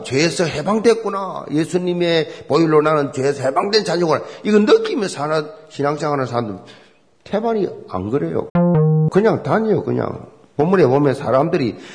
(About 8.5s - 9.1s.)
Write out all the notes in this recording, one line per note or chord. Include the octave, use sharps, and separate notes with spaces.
F3
D#3